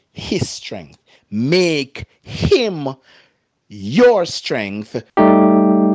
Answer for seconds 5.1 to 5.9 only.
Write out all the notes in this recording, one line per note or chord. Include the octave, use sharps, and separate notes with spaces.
G3 A3 D#4 G4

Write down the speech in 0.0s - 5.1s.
His strength. Make Him your strength,